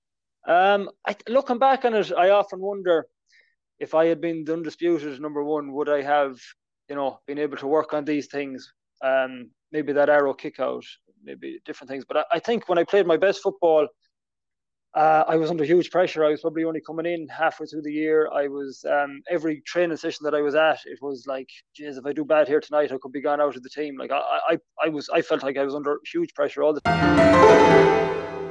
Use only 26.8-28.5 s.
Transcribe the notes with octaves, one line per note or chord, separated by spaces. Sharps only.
E2 F5
D3 F3
G2 E5
F3 C5
A4
F2 B4
A4
E3
G4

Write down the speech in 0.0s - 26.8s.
um, I, looking back on it, I often wonder if I had been the undisputed number one, would I have, you know, been able to work on these things? Um, maybe that arrow kick out, maybe different things. But I, I think when I played my best football, uh, I was under huge pressure. I was probably only coming in halfway through the year. I was um, every training session that I was at, it was like, geez, if I do bad here tonight, I could be gone out of the team. Like I, I, I was, I felt like I was under huge pressure all the